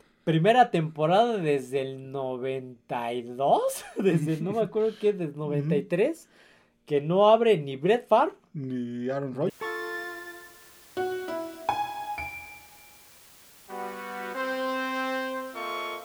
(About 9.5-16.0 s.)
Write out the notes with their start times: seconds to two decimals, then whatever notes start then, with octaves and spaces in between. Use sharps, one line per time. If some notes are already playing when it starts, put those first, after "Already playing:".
9.61 F4 A4 C#6 A6
10.97 F#4
11.28 E4
11.69 G#5
12.18 D7
13.70 G3 B3 F#4
14.34 C4 C5
15.55 A#3 F4 A4 D#5 E5 C#6